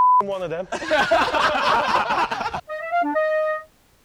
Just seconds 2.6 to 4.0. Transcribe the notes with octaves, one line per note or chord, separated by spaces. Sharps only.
D#5
E5
F5
D4
D#5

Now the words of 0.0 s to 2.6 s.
one of them.